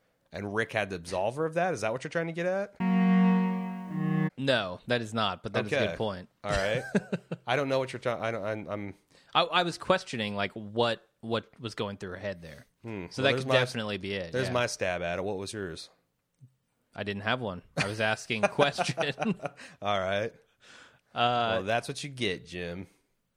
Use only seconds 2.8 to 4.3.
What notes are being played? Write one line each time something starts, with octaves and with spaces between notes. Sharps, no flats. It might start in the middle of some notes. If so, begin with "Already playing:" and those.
Already playing: F#3 A#3
D#3 F#3